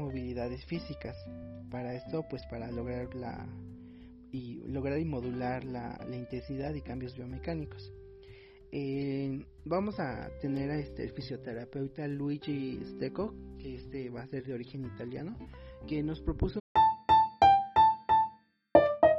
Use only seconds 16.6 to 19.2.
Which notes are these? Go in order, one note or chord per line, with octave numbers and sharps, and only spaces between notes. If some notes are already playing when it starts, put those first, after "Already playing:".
A5
A5
G5
A5
A5
D5
D#5